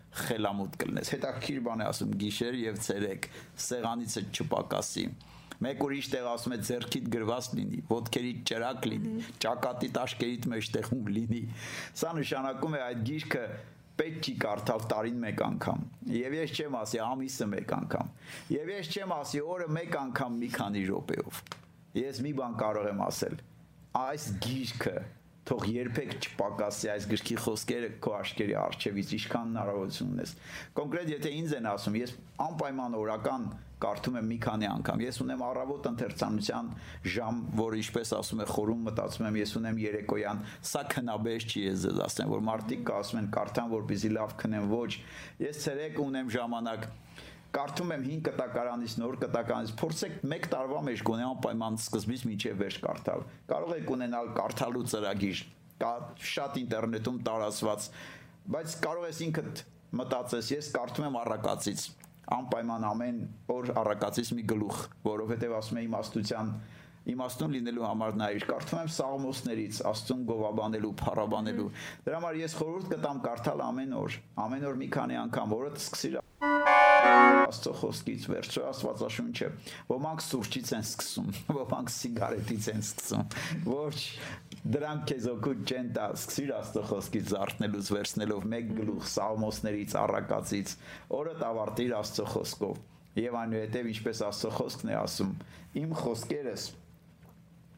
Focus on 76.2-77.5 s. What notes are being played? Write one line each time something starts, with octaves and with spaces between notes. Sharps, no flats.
D4 B5
C#5 D5 F#5 G#5 C6 D6
B3 C#4 F#4 C#5 F#5 C#6